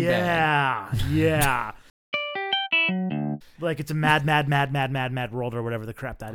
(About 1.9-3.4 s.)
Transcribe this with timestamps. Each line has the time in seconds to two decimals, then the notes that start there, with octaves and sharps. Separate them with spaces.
2.14 D5
2.35 G4
2.53 G5
2.72 E4
2.88 F#3
3.11 D2